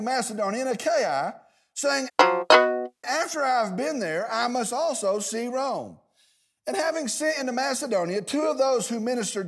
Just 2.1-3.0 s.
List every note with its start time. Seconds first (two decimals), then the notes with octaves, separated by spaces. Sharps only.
2.19 F3 F#3
2.50 B3 F#4 D#5